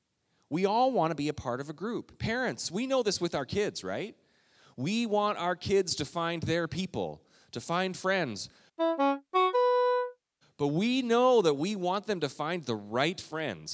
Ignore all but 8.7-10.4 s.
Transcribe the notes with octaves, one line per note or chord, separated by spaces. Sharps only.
E4
C#4
F#4
B4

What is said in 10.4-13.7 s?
But we know that we want them to find the right friends.